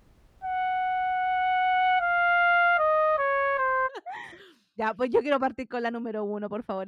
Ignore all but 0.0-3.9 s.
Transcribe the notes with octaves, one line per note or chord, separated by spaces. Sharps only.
F#5
F5
D#5
C#5
C5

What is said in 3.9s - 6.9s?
Ya, pues yo quiero partir con la número uno, por favor.